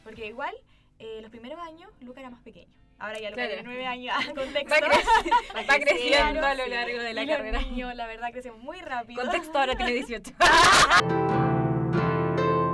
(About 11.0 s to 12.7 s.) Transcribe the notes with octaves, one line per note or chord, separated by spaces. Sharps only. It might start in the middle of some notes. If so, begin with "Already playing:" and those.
Already playing: F2 C3 E3 A4
E4 G4
D2 C3 E3
F2 E3 F4 A4
A4 C5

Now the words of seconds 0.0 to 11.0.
Porque igual, eh, los primeros años, Luca era más pequeño. Ahora ya Luca Claro. tiene nueve años. Contexto. Va, creci- Va creciendo a lo largo de la y carrera. niños, la verdad, crecen muy rápido. Contexto ahora tiene 18.